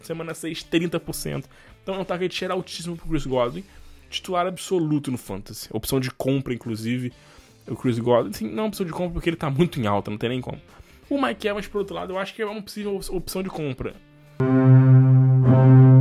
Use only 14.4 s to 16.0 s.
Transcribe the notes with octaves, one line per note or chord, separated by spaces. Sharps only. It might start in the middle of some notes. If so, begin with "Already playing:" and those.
Already playing: C3
C3